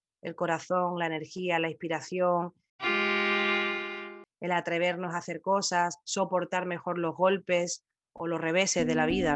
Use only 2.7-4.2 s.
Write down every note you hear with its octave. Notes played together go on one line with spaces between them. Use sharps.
G#3 F4 G4